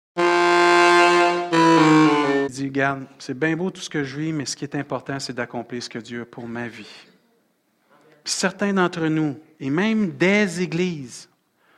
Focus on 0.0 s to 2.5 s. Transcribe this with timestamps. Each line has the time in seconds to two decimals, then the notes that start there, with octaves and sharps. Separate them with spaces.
0.18 F3
1.52 E3
1.78 D#3
2.06 D3
2.24 C#3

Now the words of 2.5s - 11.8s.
il dit, regarde, c'est bien beau tout ce que je vis, mais ce qui est important, c'est d'accomplir ce que Dieu a pour ma vie. Puis certains d'entre nous, et même des églises,